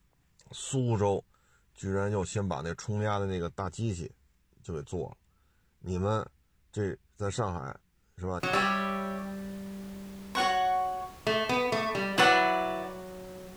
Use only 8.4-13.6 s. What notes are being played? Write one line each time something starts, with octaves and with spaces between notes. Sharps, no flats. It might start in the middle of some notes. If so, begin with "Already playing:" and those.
F#3
G3 G4 C#5 E5
F#4 C#5 F#5 C#6
A3
B3
A3
G3
F#3 E4 B4 D5 F#5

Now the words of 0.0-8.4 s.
苏州居然要先把那冲压的那个大机器就给做了。你们这在上海是吧？